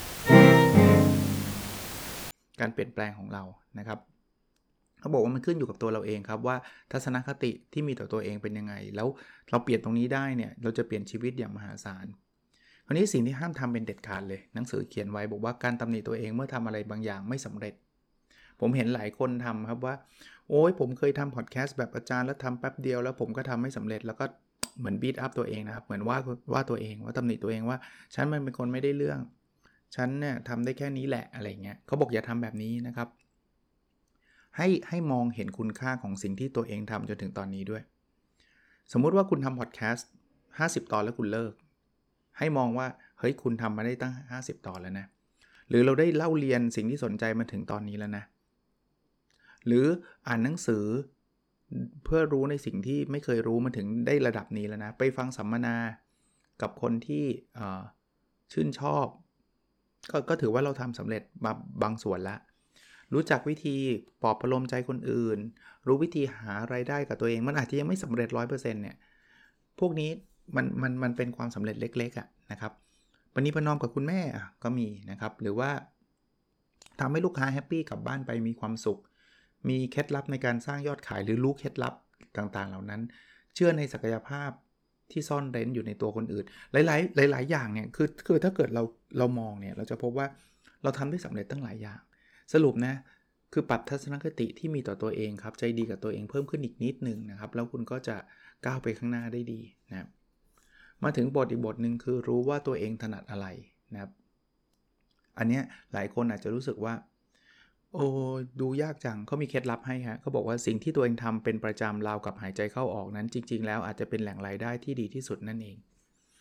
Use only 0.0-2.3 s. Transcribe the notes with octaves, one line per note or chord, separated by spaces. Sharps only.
C3 E3 G3 C4 A#4
G2 D3 F3 G#3 C4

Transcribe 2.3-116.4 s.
การเปลี่ยนแปลงของเรานะครับเขาบอกว่ามันขึ้นอยู่กับตัวเราเองครับว่าทัศนคติที่มีต่อตัวเองเป็นยังไง แล้วเราเปลี่ยนตรงนี้ได้เนี่ยเราจะเปลี่ยนชีวิตอย่างมหาศาลคราวนี้สิ่งที่ห้ามทำเป็นเด็ดขาดเลย หนังสือเขียนไว้บอกว่าการตำหนิตัวเองเมื่อทำอะไรบางอย่างไม่สำเร็จผมเห็นหลายคนทำครับว่าโอ้ยผมเคยทำพอดแคสต์แบบอาจารย์แล้วทำแป๊บเดียวแล้วผมก็ทำไม่สำเร็จแล้วก็ เหมือน beat up ตัวเองนะครับเหมือนว่า ว่าตัวเองว่าตำหนิตัวเองว่าฉันมันเป็นคนไม่ได้เรื่องฉันเนี่ยทำได้แค่นี้แหละอะไรเงี้ยเขาบอกอย่าทำแบบนี้นะครับให้ให้มองเห็นคุณค่าของสิ่งที่ตัวเองทำจนถึงตอนนี้ด้วยสมมุติว่าคุณทำพอดแคสต์ 50 ตอนแล้วคุณเลิก ให้มองว่า เฮ้ยคุณทำมาได้ตั้ง 50 ตอนแล้วนะ หรือเราได้เล่าเรียนสิ่งที่สนใจมาถึงตอนนี้แล้วนะหรืออ่านหนังสือเพื่อรู้ในสิ่งที่ไม่เคยรู้มาถึงได้ระดับนี้แล้วนะ ไปฟังสัมมนากับคนที่ชื่นชอบก็ก็ถือว่าเราทำสำเร็จมาบางส่วนแล้วรู้จักวิธีปลอบประโลมใจคนอื่น รู้วิธีหาไรายได้กับตัวเอง มันอาจจะยังไม่สำเร็จ100%เปอร์เซ็นต์เนี่ย พวกนี้มันมันมันเป็นความสำเร็จเล็กๆอะนะครับวันนี้พนอมกับคุณแม่ก็มีนะครับ หรือว่าทำให้ลูกค้าแฮปปี้กลับบ้านไปมีความสุขมีเคล็ดลับในการสร้างยอดขายหรือรู้เคล็ดลับต่างๆ เหล่านั้นเชื่อในศักยภาพที่ซ่อนเร้นอยู่ในตัวคนอื่น หลาย ๆ หลาย ๆ อย่างเนี่ย คือ คือ ถ้าเกิดเราเรามองเนี่ย เราจะพบว่าเราทำได้สำเร็จตั้งหลายอย่างสรุปนะคือปรับทัศนคติที่มีต่อตัวเองครับ ใจดีกับตัวเองเพิ่มขึ้นอีกนิดหนึ่งนะครับ แล้วคุณก็จะก้าวไปข้างหน้าได้ดีนะครับมาถึงบทอีกบทหนึ่งคือรู้ว่าตัวเองถนัดอะไรนะครับอันเนี้ยหลายคนอาจจะรู้สึกว่าโอ้ดูยากจังเขามีเคล็ดลับให้ฮะเขาบอกว่าสิ่งที่ตัวเองทำเป็นประจำราวกับหายใจเข้าออกนั้น จริง ๆ แล้วอาจจะเป็นแหล่งรายได้ที่ดีที่สุดนั่นเอง